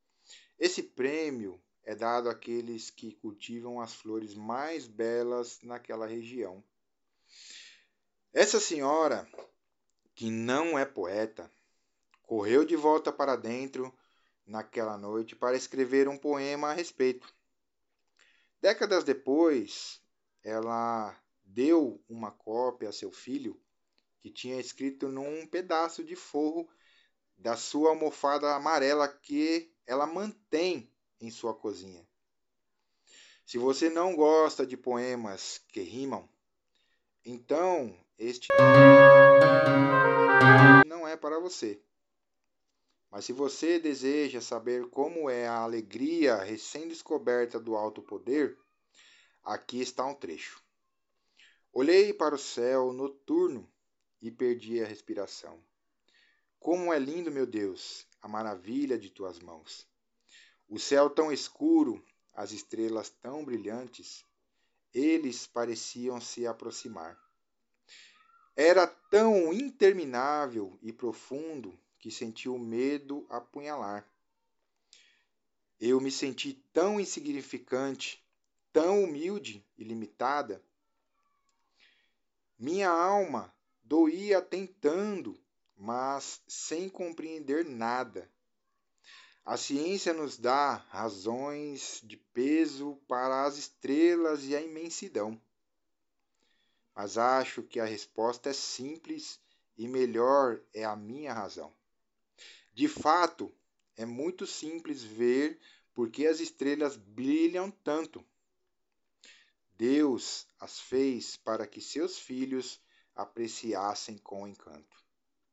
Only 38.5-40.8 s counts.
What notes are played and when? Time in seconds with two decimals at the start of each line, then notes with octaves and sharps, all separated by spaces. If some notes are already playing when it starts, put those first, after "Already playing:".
Already playing: C#5
38.58 C3
38.74 C#3
39.41 D#3
39.66 C#3
39.91 C5
40.04 A#4
40.17 A#4
40.29 G4
40.41 C3 G4
40.50 G#4
40.58 C#3 G4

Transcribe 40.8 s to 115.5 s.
não é para você. Mas se você deseja saber como é a alegria recém-descoberta do alto poder, aqui está um trecho. Olhei para o céu noturno e perdi a respiração. Como é lindo, meu Deus, a maravilha de tuas mãos. O céu tão escuro as estrelas tão brilhantes, eles pareciam se aproximar. Era tão interminável e profundo que senti o medo apunhalar. Eu me senti tão insignificante, tão humilde e limitada. Minha alma doía tentando, mas sem compreender nada. A ciência nos dá razões de peso para as estrelas e a imensidão. Mas acho que a resposta é simples e melhor é a minha razão. De fato, é muito simples ver por que as estrelas brilham tanto. Deus as fez para que seus filhos apreciassem com encanto.